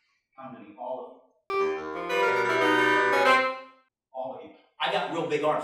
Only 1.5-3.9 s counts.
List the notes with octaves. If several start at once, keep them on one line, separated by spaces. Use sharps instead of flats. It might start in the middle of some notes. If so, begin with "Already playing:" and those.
Already playing: G4
D#2
D#2
F3
G3 B4
A#4
B2
A#4
G3 E4
B2 D#4
G3
B2
B2 C#4
C4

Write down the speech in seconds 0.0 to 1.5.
Come to me. All of you.